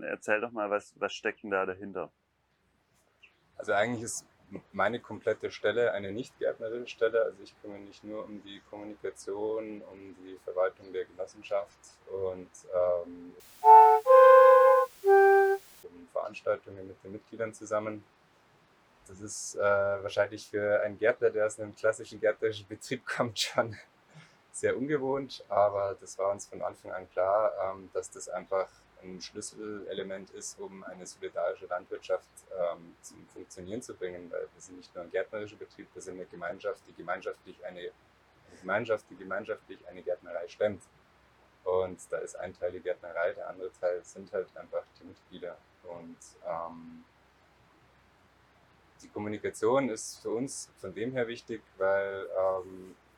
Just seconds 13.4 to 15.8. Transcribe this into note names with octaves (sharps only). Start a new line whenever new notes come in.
A4 F#5 A5
B4 C5 G#5 C6
G4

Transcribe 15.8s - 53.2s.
um Veranstaltungen mit den Mitgliedern zusammen. Das ist äh, wahrscheinlich für einen Gärtner, der aus einem klassischen gärtnerischen Betrieb kommt, schon sehr ungewohnt, aber das war uns von Anfang an klar, ähm, dass das einfach ein Schlüsselelement ist, um eine solidarische Landwirtschaft ähm, zum Funktionieren zu bringen, weil wir sind nicht nur ein gärtnerischer Betrieb, wir sind eine Gemeinschaft, die gemeinschaftlich eine, eine Gemeinschaft, die gemeinschaftlich eine Gärtnerei stemmt. Und da ist ein Teil die Gärtnerei, der andere Teil sind halt einfach die Mitglieder. Und ähm, die Kommunikation ist für uns von dem her wichtig, weil ähm,